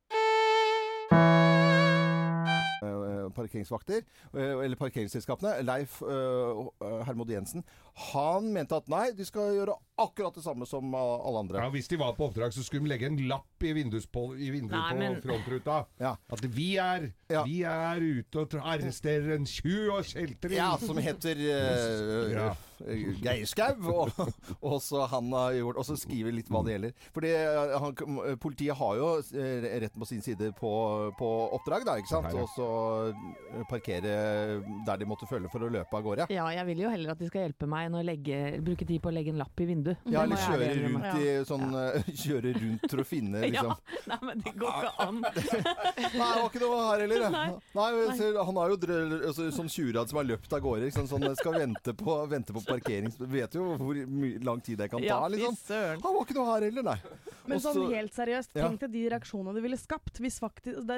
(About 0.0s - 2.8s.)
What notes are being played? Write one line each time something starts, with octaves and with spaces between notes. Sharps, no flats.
A4
E3 C#5
G5